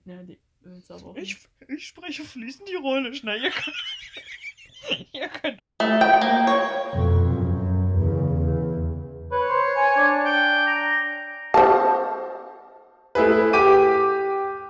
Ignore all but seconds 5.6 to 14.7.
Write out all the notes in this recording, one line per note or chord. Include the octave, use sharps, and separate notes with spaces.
A3
G5
A#3
C#5
F2 B2
F#2
E2 C#3
E2
B4 C#5
C5
G#5
D4
G5
A#5
C5 A5
A3 E4 G#4 B4
G4 D6 D#7